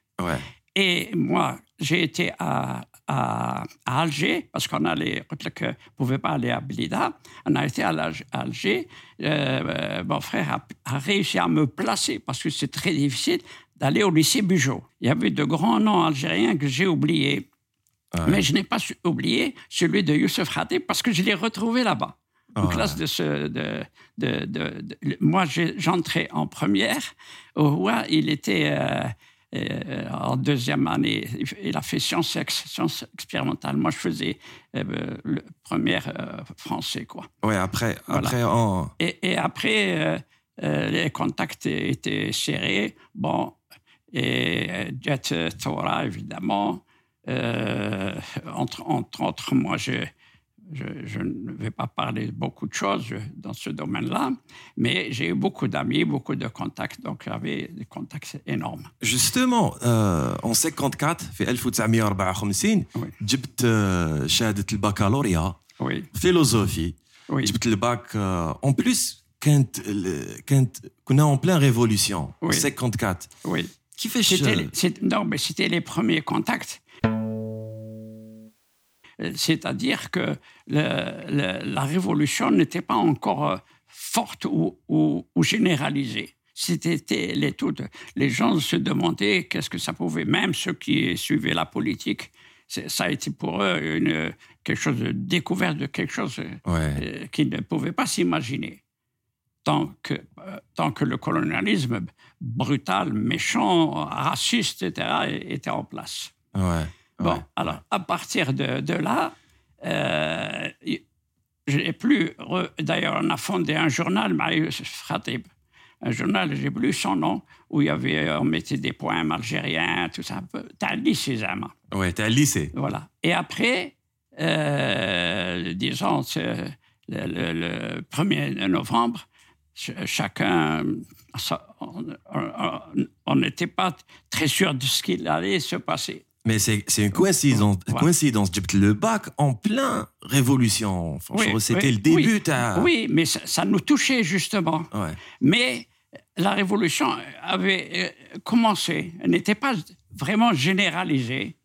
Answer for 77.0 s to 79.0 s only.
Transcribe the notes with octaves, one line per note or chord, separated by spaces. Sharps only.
A2 A3